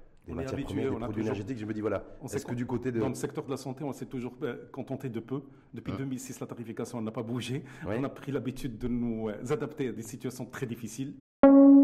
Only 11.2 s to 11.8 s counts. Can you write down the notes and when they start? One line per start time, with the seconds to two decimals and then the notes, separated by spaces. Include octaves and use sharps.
11.43 C#4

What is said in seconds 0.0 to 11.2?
des on matières premières, des produits énergétiques. Je me dis, voilà, est-ce que du côté de... Dans le secteur de la santé, on s'est toujours euh, contenté de peu. Depuis 2006, hein. la tarification n'a pas bougé. On a pris l'habitude de nous euh, adapter à des situations très difficiles.